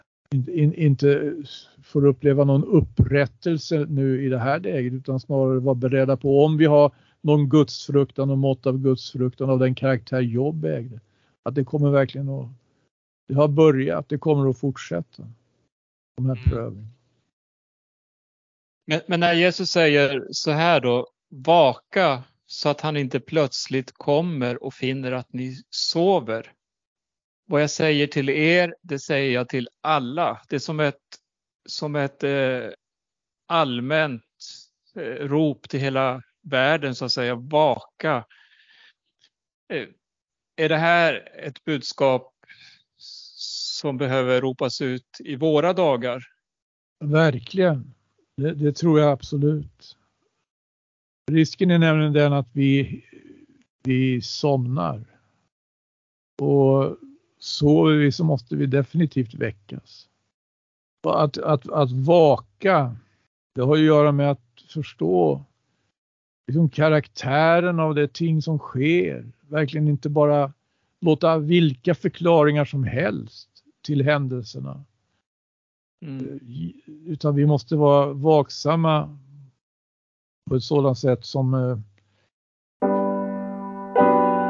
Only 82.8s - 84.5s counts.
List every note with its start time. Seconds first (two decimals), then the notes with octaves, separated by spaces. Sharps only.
82.82 G3 B3 D4
83.96 F#3 B3 D4 G4 B4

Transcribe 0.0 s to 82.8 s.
in, in, inte får uppleva någon upprättelse nu i det här läget utan snarare vara beredda på om vi har någon gudsfruktan och mått av gudsfruktan av den karaktär Jobb ägde. Att det kommer verkligen att, det har börjat, det kommer att fortsätta. De här mm. prövningarna. Men, men, när Jesus säger så här då, vaka så att han inte plötsligt kommer och finner att ni sover. Vad jag säger till er, det säger jag till alla. Det är som ett, som ett eh, allmänt eh, rop till hela världen så att säga, vaka. Eh, är det här ett budskap som behöver ropas ut i våra dagar? Verkligen. Det, det, tror jag absolut. Risken är nämligen den att vi, vi somnar. Och sover vi så måste vi definitivt väckas. Och att, att, att vaka, det har att göra med att förstå liksom karaktären av det ting som sker. Verkligen inte bara låta vilka förklaringar som helst till händelserna Mm. Utan vi måste vara vaksamma på ett sådant sätt som, eh,